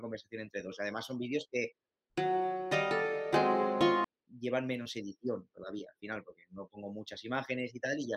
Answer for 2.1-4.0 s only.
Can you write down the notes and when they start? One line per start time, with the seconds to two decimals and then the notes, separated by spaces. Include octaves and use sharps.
2.17 F#3
2.71 G3 D#5 F5 D6
2.91 A4
3.33 F#3 G#3 C4
3.81 F4 D#5 C6 C#6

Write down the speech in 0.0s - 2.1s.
conversación entre dos. Además son vídeos que